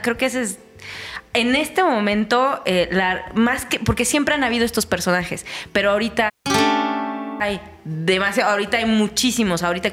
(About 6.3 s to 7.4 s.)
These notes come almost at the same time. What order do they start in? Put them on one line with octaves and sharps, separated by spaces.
C#4 G4 A3 D4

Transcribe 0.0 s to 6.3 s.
creo que ese es en este momento, eh, más que, porque siempre han habido estos personajes, pero ahorita